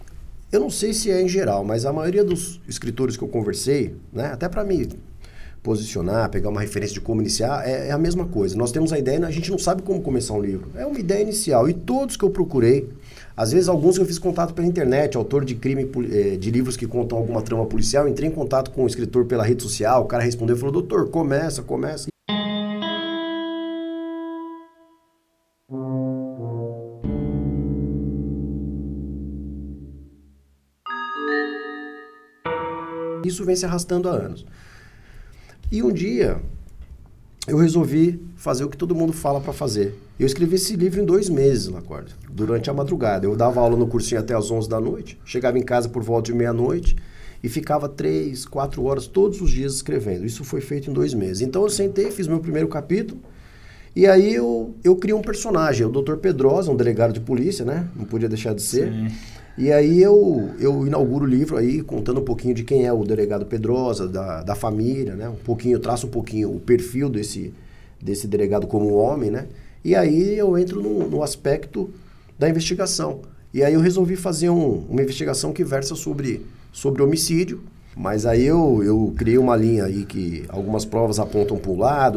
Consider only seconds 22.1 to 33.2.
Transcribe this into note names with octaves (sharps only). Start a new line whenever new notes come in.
G#3
E4
C3
A#2
C#2 D3
B3 G4 A#5 D#6 G#6
B3 D4 A4
G#4 F#5 A6 A#6
E3 E4 B4 A#5 D6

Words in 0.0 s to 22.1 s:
eu não sei se é em geral, mas a maioria dos escritores que eu conversei, né? Até para mim posicionar, pegar uma referência de como iniciar, é, é, a mesma coisa. Nós temos a ideia, a gente não sabe como começar um livro. É uma ideia inicial. E todos que eu procurei, às vezes, alguns eu fiz contato pela internet, autor de crime eh, de livros que contam alguma trama policial, entrei em contato com o escritor pela rede social, o cara respondeu e falou, doutor, começa, começa.